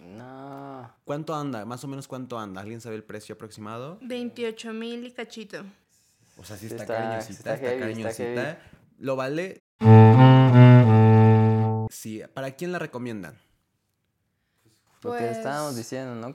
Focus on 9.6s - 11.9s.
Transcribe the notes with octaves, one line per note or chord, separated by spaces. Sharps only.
A2
C3
B2
A2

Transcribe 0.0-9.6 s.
No. ¿Cuánto anda? Más o menos cuánto anda. ¿Alguien sabe el precio aproximado? 28 mil y cachito. O sea, si Sí está, está- cariñosita, está está, heavy, cariñosita. está. ¿Lo vale?